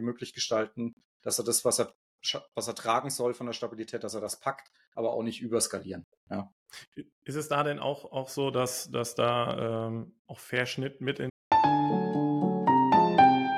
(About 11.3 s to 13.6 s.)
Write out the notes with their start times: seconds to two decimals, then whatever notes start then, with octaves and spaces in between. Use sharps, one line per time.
11.52 A5
11.64 D3 G#5
11.90 F#3 A3
12.15 D3
12.42 F#3 A3
12.67 C3 A#5
12.92 F3 G#3 A5
13.18 C3 G5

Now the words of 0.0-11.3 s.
wie möglich gestalten, dass er das, was er was er tragen soll von der Stabilität, dass er das packt, aber auch nicht überskalieren. Ja. Ist es da denn auch, auch so, dass, dass da ähm, auch Verschnitt mit in